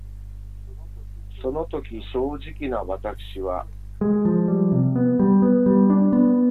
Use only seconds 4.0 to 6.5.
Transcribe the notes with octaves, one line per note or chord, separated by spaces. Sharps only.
G#3
F3
G3
C3
B3
G3
B3
G3
D4
B3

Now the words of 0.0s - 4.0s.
その時正直な私は